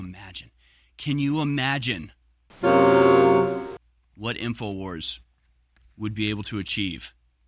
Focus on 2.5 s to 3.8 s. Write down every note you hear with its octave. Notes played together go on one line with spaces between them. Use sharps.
F#2 C3 F#3 A#3 F4 C#5